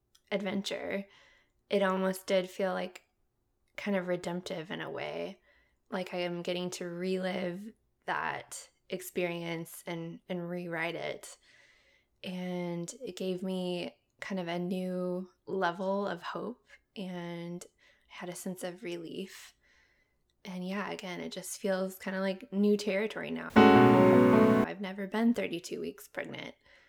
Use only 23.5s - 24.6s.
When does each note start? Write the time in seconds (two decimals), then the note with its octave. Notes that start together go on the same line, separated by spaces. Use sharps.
23.56 A2 G#3 C#4 F#4 A4
23.75 B2
23.94 F#3
24.13 B3
24.33 A3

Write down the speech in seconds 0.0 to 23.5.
adventure. It almost did feel like kind of redemptive in a way, like I am getting to relive that experience and and rewrite it and it gave me kind of a new level of hope and I had a sense of relief and yeah again it just feels kind of like new territory now.